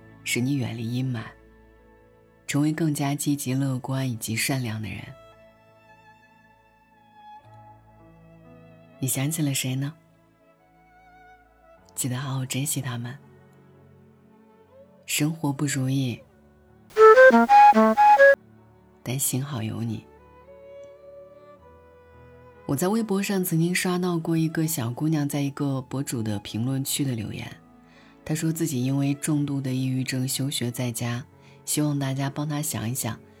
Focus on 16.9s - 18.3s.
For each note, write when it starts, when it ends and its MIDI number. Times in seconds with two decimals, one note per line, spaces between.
16.98 17.15 69
17.15 17.29 72
17.32 17.44 58
17.49 17.70 80
17.74 17.92 57
17.97 18.17 80
18.18 18.30 73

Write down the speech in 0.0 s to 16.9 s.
使你远离阴霾，成为更加积极乐观以及善良的人。你想起了谁呢？记得好好珍惜他们。生活不如意，